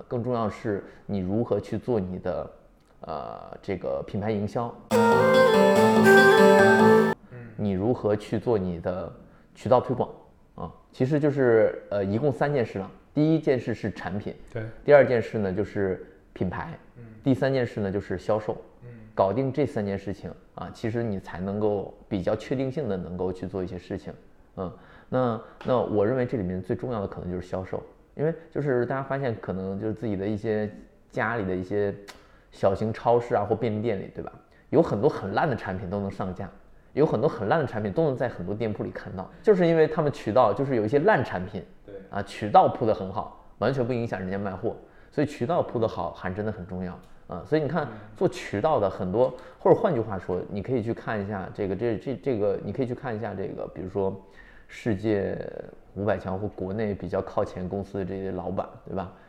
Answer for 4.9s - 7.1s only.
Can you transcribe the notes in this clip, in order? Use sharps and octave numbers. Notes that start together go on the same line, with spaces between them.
A2 A#4 C5
A1
C5
C4
A4
G3
A2 A4
A1
G4
C4
A4
G3
A2 G4
A1 A4